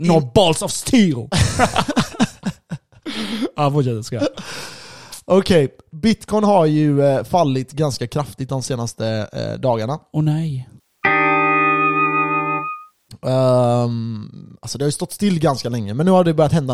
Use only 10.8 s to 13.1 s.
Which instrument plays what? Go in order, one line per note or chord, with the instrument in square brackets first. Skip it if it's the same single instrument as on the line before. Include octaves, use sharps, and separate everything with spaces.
[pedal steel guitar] D#3 D4 G4 [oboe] D#6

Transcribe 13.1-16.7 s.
Um, alltså det har ju stått still ganska länge, men nu har det börjat hända